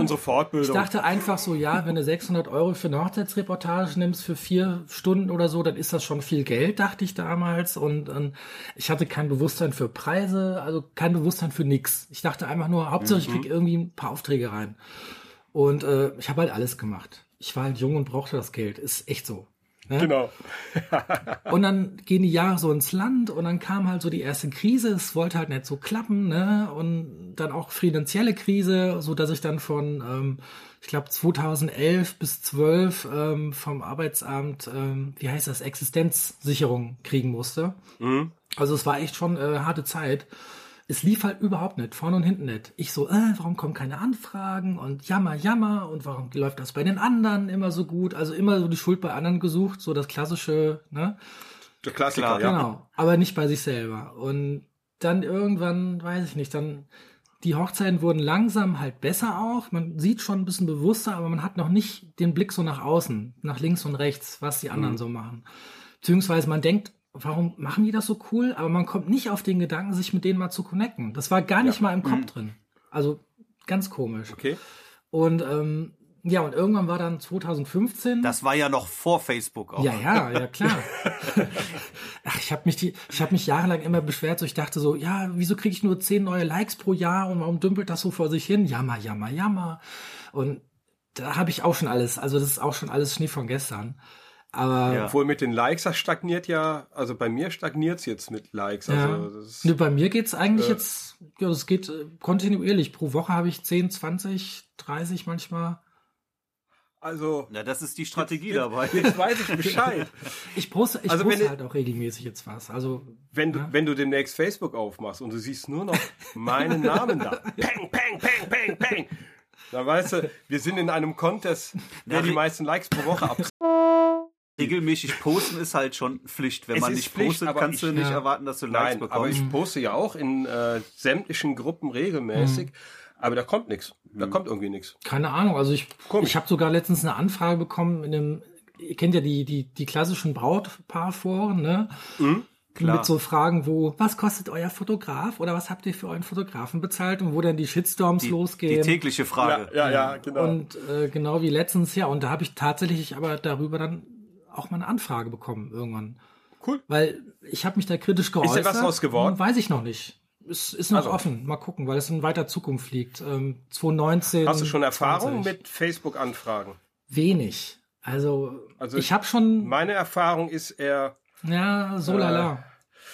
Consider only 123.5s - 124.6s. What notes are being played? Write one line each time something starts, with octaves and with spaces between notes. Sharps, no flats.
E4